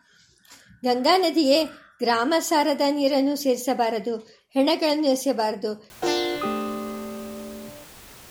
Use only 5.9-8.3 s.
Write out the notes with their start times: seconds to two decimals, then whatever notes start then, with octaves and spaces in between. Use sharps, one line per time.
6.02 C4 D4 F4 A#4 F#5
6.42 A3 G4 D#6